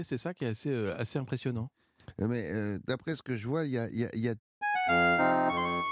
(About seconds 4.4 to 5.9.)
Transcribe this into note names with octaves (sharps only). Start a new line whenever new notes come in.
G#5
F#5
F2 F5
C3 F3 C4 D#4
F2 C#6
C6
C#6